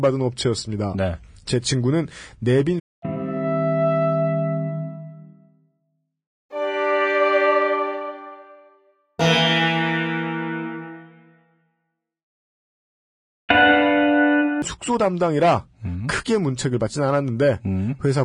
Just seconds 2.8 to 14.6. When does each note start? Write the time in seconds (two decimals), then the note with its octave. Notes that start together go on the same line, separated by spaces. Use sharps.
3.05 D#3 G3 C4 E5
6.53 D4 G4 D5
9.19 E3 A#3
13.50 D4 B4 F5 F#5